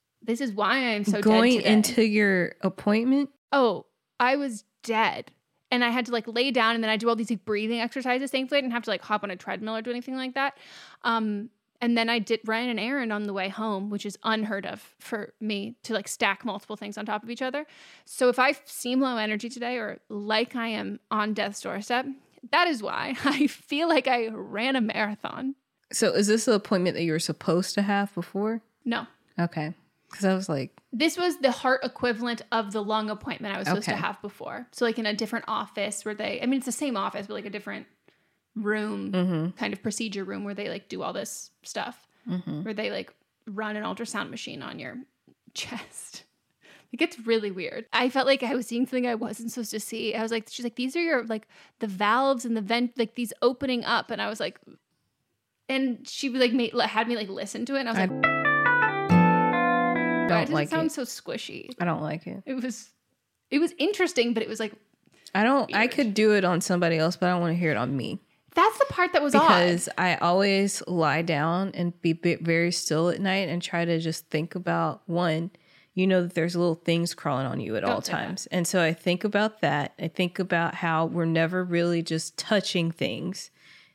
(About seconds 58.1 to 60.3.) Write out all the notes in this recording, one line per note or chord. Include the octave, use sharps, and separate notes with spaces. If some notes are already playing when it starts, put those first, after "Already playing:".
Already playing: D3 C4 E4
E5
D5
B4
A4
G4
F3 B3 D4 A4
F4
E4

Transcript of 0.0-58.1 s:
this is why I'm so going into your appointment? oh, I was dead. And I had to like lay down and then I do all these like breathing exercises. Thankfully, I didn't have to like hop on a treadmill or do anything like that. Um, and then I did ran an errand on the way home, which is unheard of for me to like stack multiple things on top of each other. So if I seem low energy today or like I am on death's doorstep, that is why I feel like I ran a marathon. So is this the appointment that you were supposed to have before? No, Okay. Because I was like, This was the heart equivalent of the lung appointment I was supposed to have before. So like in a different office where they I mean it's the same office but like a different room Mm-hmm. kind of procedure room where they like do all this stuff. Mm-hmm. Where they like run an ultrasound machine on your chest. It gets really weird. I felt like I was seeing something I wasn't supposed to see. I was like, she's like, these are your like the valves and the vent, like these opening up, and I was like, and she like, made had me like listen to it, and I was I like,